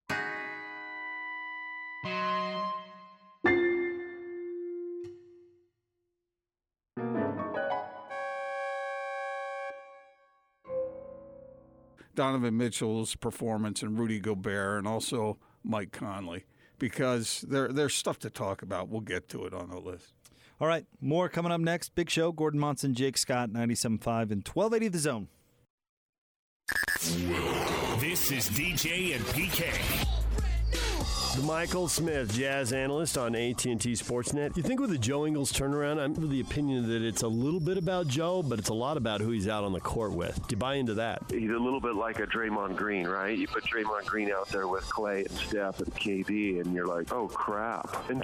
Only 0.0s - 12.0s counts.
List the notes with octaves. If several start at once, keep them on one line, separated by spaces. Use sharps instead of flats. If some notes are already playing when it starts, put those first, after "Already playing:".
D#4 F#4 G#4 B5
F#3 D#5 C6
F4 A6 C7
B2 A#3
G#2 C#3 A3 B3 D4 E4
F#1 D#4 C#6
C#5 D#5 G5 F#6
F#5 G#5 B5
C#5 G5
F#1 C2 C5 C#5